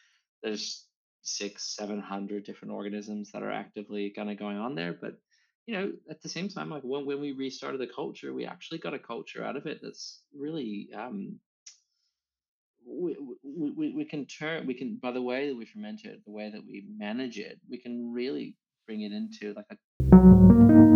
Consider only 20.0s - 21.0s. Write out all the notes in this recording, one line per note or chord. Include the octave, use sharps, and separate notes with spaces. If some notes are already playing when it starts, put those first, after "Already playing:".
Already playing: C2
F#3
G#2
A#3
D#4